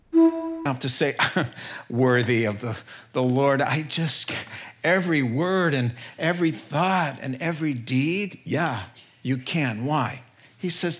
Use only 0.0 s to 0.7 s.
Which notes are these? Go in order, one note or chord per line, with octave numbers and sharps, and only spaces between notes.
E4